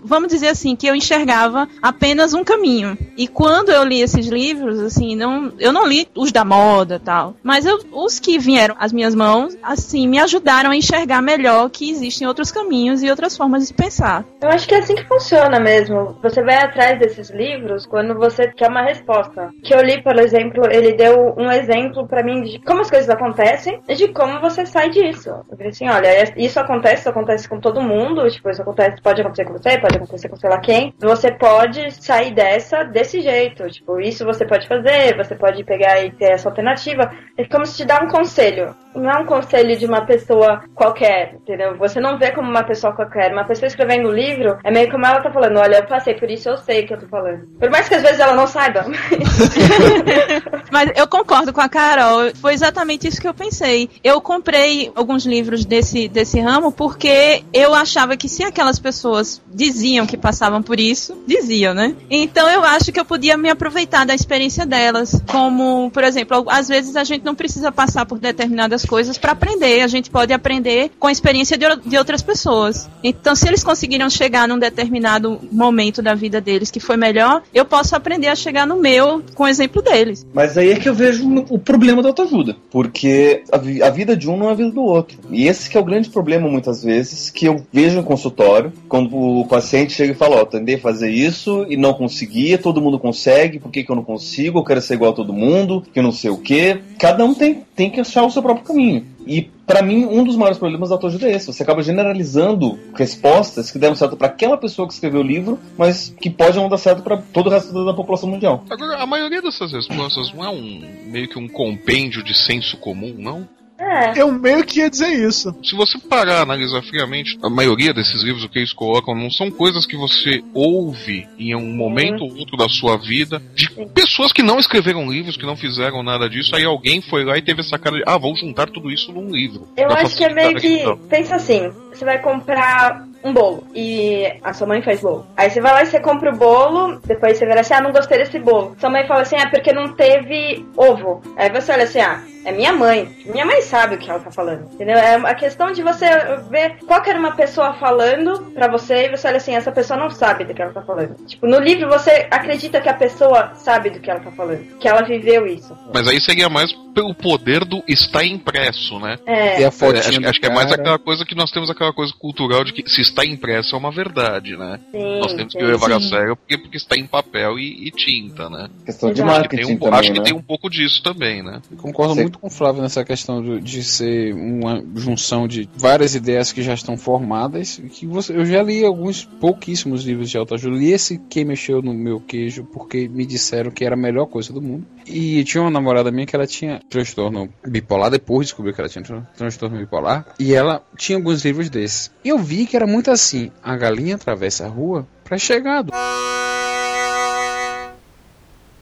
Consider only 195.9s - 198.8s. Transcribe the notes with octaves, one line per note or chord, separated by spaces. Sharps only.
B3 F#4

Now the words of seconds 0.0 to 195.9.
Vamos dizer assim, que eu enxergava apenas um caminho. E quando eu li esses livros, assim, não, eu não li os da moda tal. Mas eu- os que vieram às minhas mãos, assim, me ajudaram a enxergar melhor que existem outros caminhos e outras formas de pensar. Eu acho que é assim que funciona mesmo. Você vai atrás desses livros quando você quer uma resposta. Que eu li, por exemplo, ele deu um exemplo pra mim de como as coisas acontecem e de como você sai disso. Eu falei assim, olha, isso acontece, isso acontece com todo mundo, tipo, isso acontece, pode acontecer com você, pode acontecer com sei lá quem. Você pode sair dessa desse jeito, tipo, isso você pode fazer, você pode pegar e ter essa alternativa. É como se te dá um conselho. Não é um conselho de uma pessoa qualquer, entendeu? Você não vê como uma pessoa qualquer. Uma pessoa escrevendo um livro é meio como ela tá falando, olha, eu passei por isso, eu sei o que eu tô falando. Por mais que às vezes ela não saiba, mas Mas eu concordo com a Carol. Foi exatamente isso que eu pensei. Eu comprei alguns livros desse, desse ramo porque eu achava que se aquelas pessoas diziam que passavam por isso, diziam, né? Então eu acho que eu podia me aproveitar da experiência delas. Como, por exemplo, às vezes a gente não precisa passar por determinadas coisas para aprender. A gente pode aprender com a experiência de, de outras pessoas. Então, se eles conseguiram chegar num determinado momento da vida deles que foi melhor, eu posso aprender a chegar no meu com o exemplo deles. Mas aí é que eu vejo o problema da autoajuda. Porque a, a vida de um não é a vida do outro. E esse que é o grande problema, muitas vezes, que eu vejo no consultório, quando o paciente chega e fala, ó, tentei fazer isso e não conseguia, todo mundo consegue, por que, que eu não consigo? Eu quero ser igual a todo mundo, que não sei o quê. Cada um tem, tem que achar o seu próprio caminho. E Pra mim, um dos maiores problemas da autoajuda é esse. Você acaba generalizando respostas que deram certo pra aquela pessoa que escreveu o livro, mas que pode não dar certo pra todo o resto da população mundial. Agora, a maioria dessas respostas não é um meio que um compêndio de senso comum, não? É. Eu meio que ia dizer isso. Se você parar a analisar friamente, a maioria desses livros o que eles colocam não são coisas que você ouve em um momento ou outro da sua vida de pessoas que não escreveram livros, que não fizeram nada disso, aí alguém foi lá e teve essa cara de, ah, vou juntar tudo isso num livro. Eu acho que é meio a que. questão. Pensa assim: você vai comprar um bolo e a sua mãe faz bolo. Aí você vai lá e você compra o bolo, depois você vira assim: ah, não gostei desse bolo. Sua mãe fala assim: ah, porque não teve ovo. Aí você olha assim: ah, é minha mãe. Minha mãe sabe o que ela tá falando. Entendeu? É a questão de você ver qual que era uma pessoa falando pra você e você olha assim: essa pessoa não sabe do que ela tá falando. Tipo, no livro você acredita que a pessoa sabe do que ela tá falando, que ela viveu isso. Mas aí seria mais pelo poder do está impresso, né? É. E a fotinha acho, acho que é mais aquela coisa que nós temos aquela coisa cultural de que se está impresso é uma verdade, né? Sim, nós temos que levar a sério porque, porque está em papel e, e tinta, né? Questão de Exato. Acho que, tem marketing um, também, acho que né? tem um pouco disso também, né? Eu concordo muito com o Flávio nessa questão do- de ser uma junção de várias ideias que já estão formadas. Que você, eu já li alguns pouquíssimos livros de autoajuda. Li esse Quem Mexeu no Meu Queijo porque me disseram que era a melhor coisa do mundo. E tinha uma namorada minha que ela tinha transtorno bipolar. Depois descobri que ela tinha tran- transtorno bipolar. E ela tinha alguns livros desses. E eu vi que era muito assim: a galinha atravessa a rua pra chegar do